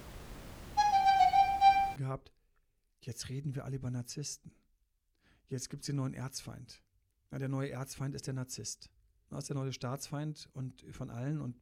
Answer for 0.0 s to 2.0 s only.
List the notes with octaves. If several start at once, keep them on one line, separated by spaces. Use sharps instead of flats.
G#5
G5
G5
F#5
G5
G5